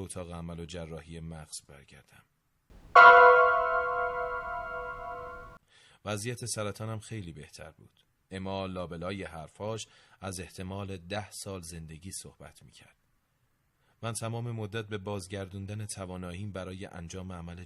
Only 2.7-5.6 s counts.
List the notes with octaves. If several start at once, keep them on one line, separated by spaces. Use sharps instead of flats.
B4 E5 F5 C6 C#6 F6